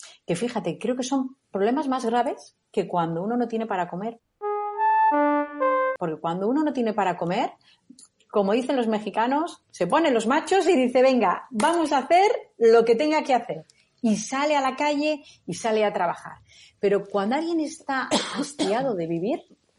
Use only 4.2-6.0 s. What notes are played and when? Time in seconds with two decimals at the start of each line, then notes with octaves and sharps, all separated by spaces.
4.43 G#4
4.76 A5
5.12 D4
5.61 C5